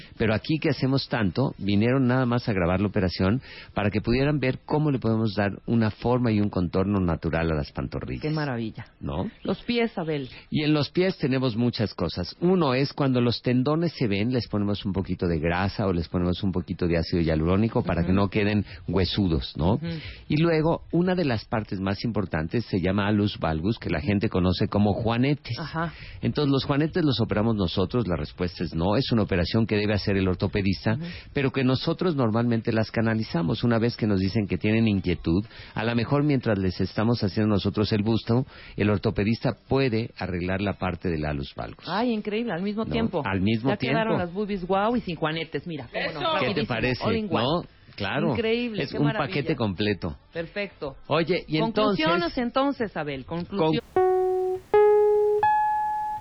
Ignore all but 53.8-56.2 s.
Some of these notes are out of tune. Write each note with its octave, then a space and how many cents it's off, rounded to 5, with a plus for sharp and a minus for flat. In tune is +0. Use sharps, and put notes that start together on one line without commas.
F#4 +5
G#4 +15
G#5 +40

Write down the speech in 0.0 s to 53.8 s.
Pero aquí que hacemos tanto, vinieron nada más a grabar la operación para que pudieran ver cómo le podemos dar una forma y un contorno natural a las pantorrillas. Qué maravilla. ¿No? Los pies, Abel. Y en los pies tenemos muchas cosas. Uno es cuando los tendones se ven, les ponemos un poquito de grasa o les ponemos un poquito de ácido hialurónico para que no queden huesudos, ¿no? Y luego, una de las partes más importantes se llama alus valgus, que la gente conoce como juanetes. Ajá. Entonces, los juanetes los operamos nosotros, la respuesta es no, es una operación que debe hacer el ortopedista, pero que nosotros normalmente las canalizamos una vez que nos dicen que tienen inquietud. A lo mejor mientras les estamos haciendo nosotros el busto, el ortopedista puede arreglar la parte del alus valgus. Ay, increíble, al mismo No, tiempo. al mismo ya quedaron tiempo. las boobies wow y sin juanetes, mira. cómo no, Eso. ¿Qué te parece? all in one. ¿No? Claro. Increíble, Es qué un maravilla. paquete completo. Perfecto. Oye, y Conclusiones entonces... entonces, Abel, conclusiones.